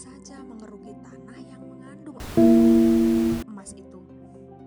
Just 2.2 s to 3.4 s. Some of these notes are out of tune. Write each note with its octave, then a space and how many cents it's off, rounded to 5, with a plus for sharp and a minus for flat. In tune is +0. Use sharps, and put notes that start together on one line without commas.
A#3 +5 E4 +20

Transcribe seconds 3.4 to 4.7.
emas itu.